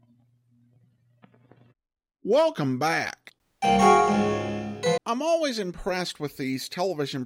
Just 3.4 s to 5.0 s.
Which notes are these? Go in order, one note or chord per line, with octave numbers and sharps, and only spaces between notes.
C2 A#3 G5
F#4 G#4 F5 G5 A#5 C#6
C#2 G#2
F3 B4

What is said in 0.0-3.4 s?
Welcome back.